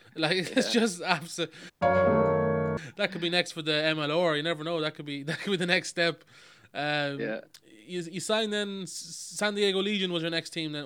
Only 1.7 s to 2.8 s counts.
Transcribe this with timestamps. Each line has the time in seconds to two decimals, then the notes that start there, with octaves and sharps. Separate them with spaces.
1.81 F#2 C#5 F5
2.04 D#3 A3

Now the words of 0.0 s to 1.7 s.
Like it's just absolute.